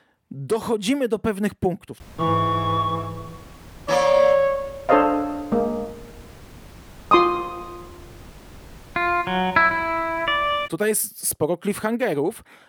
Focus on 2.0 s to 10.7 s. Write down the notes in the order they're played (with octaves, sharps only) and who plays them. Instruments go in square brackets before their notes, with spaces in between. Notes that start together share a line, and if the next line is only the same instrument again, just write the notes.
[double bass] G#2 E3 [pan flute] C#6
[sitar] E3 A#3 D5 [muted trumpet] C#5
[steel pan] D4 A4 C5 C#5 D#5 F5
G#3 A#3
F4 C6 D6 D#6
[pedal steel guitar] F4
F#3
E4
E4
D5